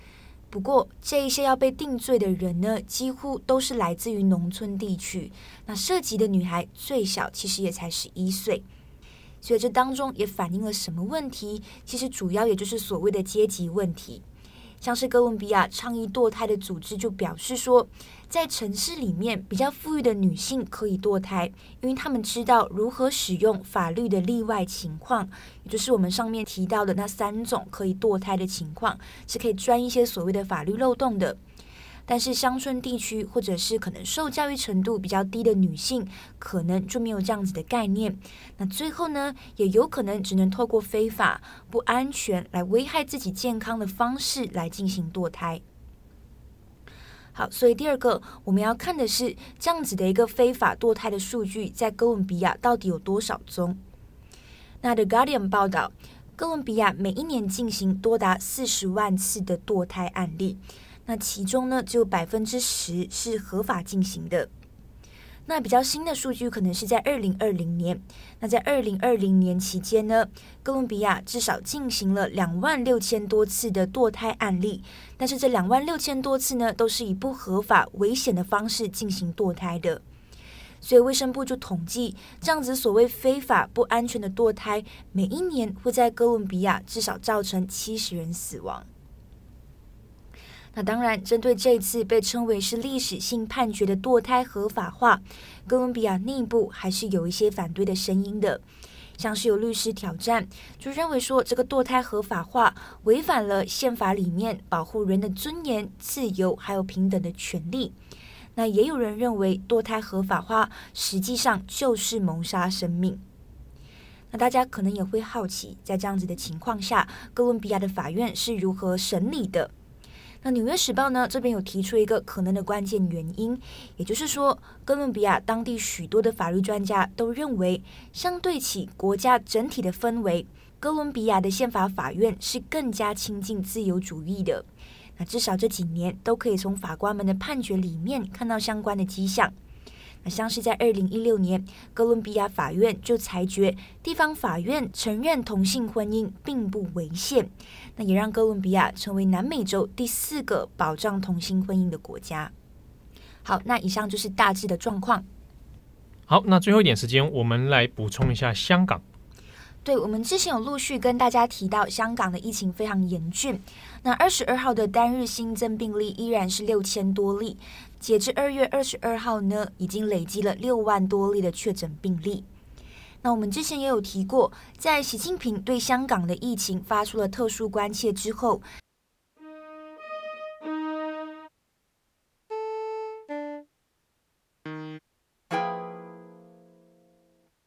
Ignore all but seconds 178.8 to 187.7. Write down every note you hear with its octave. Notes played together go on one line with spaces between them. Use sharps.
D#4
D#5
D#4
A4
D4
D#3
F3 A#3 E4 G#4 B4 G5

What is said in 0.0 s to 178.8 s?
不过，这一些要被定罪的人呢，几乎都是来自于农村地区。那涉及的女孩最小其实也才十一岁，所以这当中也反映了什么问题？其实主要也就是所谓的阶级问题。像是哥伦比亚倡议堕胎的组织就表示说，在城市里面比较富裕的女性可以堕胎，因为他们知道如何使用法律的例外情况，也就是我们上面提到的那三种可以堕胎的情况，是可以钻一些所谓的法律漏洞的。但是乡村地区或者是可能受教育程度比较低的女性，可能就没有这样子的概念。那最后呢，也有可能只能透过非法、不安全来危害自己健康的方式来进行堕胎。好，所以第二个我们要看的是这样子的一个非法堕胎的数据，在哥伦比亚到底有多少宗？那 The Guardian 报道，哥伦比亚每一年进行多达四十万次的堕胎案例。那其中呢，只有百分之十是合法进行的。那比较新的数据可能是在二零二零年。那在二零二零年期间呢，哥伦比亚至少进行了两万六千多次的堕胎案例。但是这两万六千多次呢，都是以不合法、危险的方式进行堕胎的。所以卫生部就统计，这样子所谓非法、不安全的堕胎，每一年会在哥伦比亚至少造成七十人死亡。那当然，针对这次被称为是历史性判决的堕胎合法化，哥伦比亚内部还是有一些反对的声音的，像是有律师挑战，就认为说这个堕胎合法化违反了宪法里面保护人的尊严、自由还有平等的权利。那也有人认为堕胎合法化实际上就是谋杀生命。那大家可能也会好奇，在这样子的情况下，哥伦比亚的法院是如何审理的？那《纽约时报》呢，这边有提出一个可能的关键原因，也就是说，哥伦比亚当地许多的法律专家都认为，相对起国家整体的氛围，哥伦比亚的宪法法院是更加亲近自由主义的。那至少这几年都可以从法官们的判决里面看到相关的迹象。像是在二零一六年，哥伦比亚法院就裁决，地方法院承认同性婚姻并不违宪，那也让哥伦比亚成为南美洲第四个保障同性婚姻的国家。好，那以上就是大致的状况。好，那最后一点时间，我们来补充一下香港。对，我们之前有陆续跟大家提到，香港的疫情非常严峻。那二十二号的单日新增病例依然是六千多例，截至二月二十二号呢，已经累积了六万多例的确诊病例。那我们之前也有提过，在习近平对香港的疫情发出了特殊关切之后，